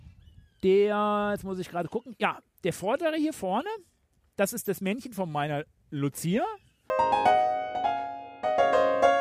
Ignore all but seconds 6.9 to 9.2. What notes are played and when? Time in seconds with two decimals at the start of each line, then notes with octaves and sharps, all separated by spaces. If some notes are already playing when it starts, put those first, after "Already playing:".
Already playing: C5 D#5
6.99 A#5
7.12 G#5
7.25 D#5 F#5
7.75 F#5
7.84 F5 G#5
8.43 D#5 F#5
8.58 C#5 F5
8.73 C5 D#5
9.02 C#5 F5